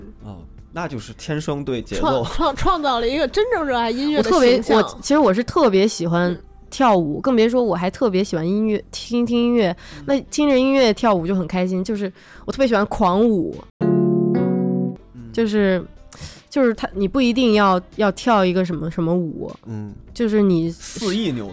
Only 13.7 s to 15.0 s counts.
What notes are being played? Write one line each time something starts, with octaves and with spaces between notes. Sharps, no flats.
D3 F#3 A3 F4 G#4
C#3 F#3 B3